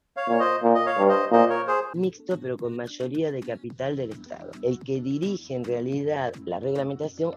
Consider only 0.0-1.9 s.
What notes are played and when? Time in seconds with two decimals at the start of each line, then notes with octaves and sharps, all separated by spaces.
0.16 C#5 F5
0.29 A#2 C#5
0.40 C5 D#5
0.63 A#2
0.74 D#5
0.86 C#5 F5
0.98 G2
1.09 C5 D#5
1.32 A#2 C5 D#5
1.49 A#4 C#5
1.67 G#4 C5